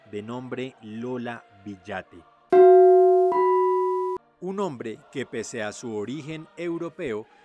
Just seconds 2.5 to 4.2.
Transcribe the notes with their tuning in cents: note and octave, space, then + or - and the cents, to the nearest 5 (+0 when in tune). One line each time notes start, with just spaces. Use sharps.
F#4 +0 F5 -15
F#4 +0 B5 +0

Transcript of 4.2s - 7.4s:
un hombre que pese a su origen europeo